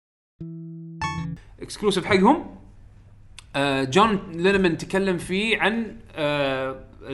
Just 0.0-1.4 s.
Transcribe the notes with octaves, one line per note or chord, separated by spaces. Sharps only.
E3
F2 D3 E3 A5 C#6
E1 C#3 E3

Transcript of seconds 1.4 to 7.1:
exclusive حقهم. آه John Linneman تكلم فيه عن آه